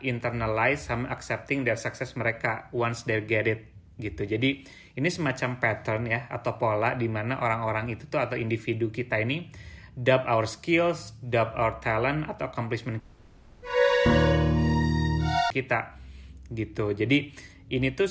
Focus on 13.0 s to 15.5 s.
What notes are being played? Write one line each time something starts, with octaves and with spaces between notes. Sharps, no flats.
B4 C#5 A#5
D#2 A#2
A#5
F5 F#5 A#5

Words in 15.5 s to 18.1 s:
kita gitu. Jadi ini tuh